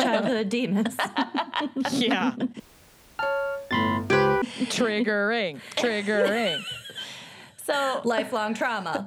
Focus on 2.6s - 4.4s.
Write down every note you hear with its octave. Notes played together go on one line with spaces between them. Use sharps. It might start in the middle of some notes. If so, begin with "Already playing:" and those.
C#5 A5 F6
G1 A2 B5 C6 A6
C#2 G4 B4 C5 G#6 D7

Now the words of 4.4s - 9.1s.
triggering. Triggering. So, lifelong trauma.